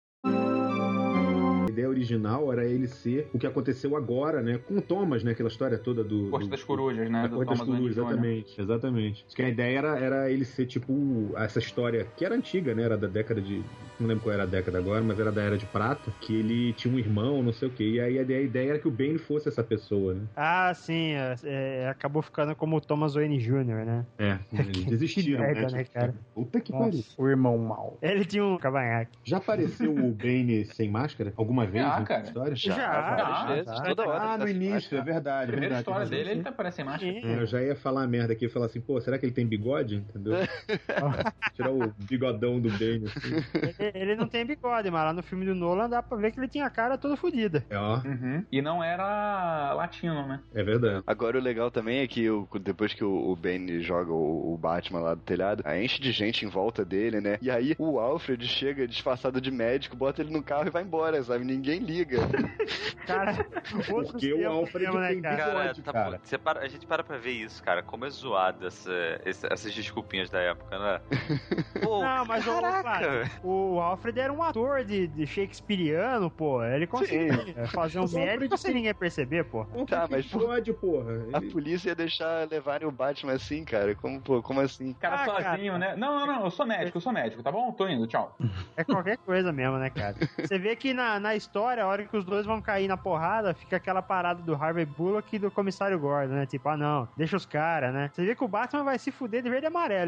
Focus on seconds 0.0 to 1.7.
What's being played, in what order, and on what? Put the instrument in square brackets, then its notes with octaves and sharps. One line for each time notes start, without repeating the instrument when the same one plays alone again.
[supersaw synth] A2 G3 C4 E6
D6
F#2 F#3 C4 C6